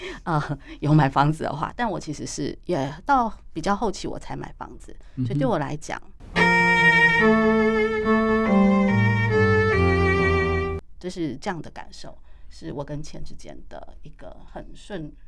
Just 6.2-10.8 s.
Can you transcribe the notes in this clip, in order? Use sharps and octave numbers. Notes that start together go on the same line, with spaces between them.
F3 A#4
E3
A3 A4
A3 A4
G3 C5
A2 A#4
G2 A4
F2 G4
E2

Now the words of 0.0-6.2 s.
啊、 呃、有买房子的话，但我其实是也到比较后期我才买房子，所以对我来讲，